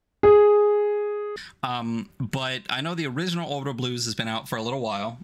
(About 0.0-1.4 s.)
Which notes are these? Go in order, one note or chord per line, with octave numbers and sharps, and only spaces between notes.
G#4